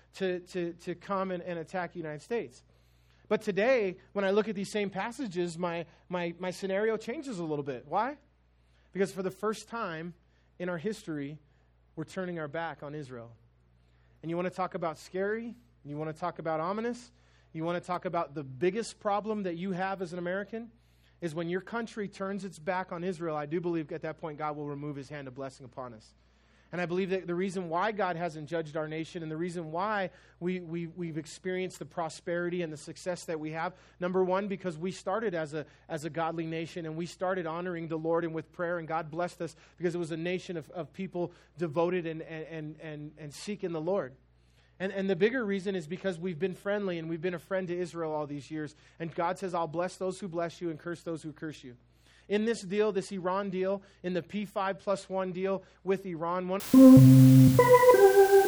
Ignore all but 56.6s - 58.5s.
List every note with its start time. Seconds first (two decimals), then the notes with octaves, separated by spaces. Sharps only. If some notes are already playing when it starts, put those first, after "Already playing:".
56.74 C4
56.96 C3
57.59 B4
57.94 G4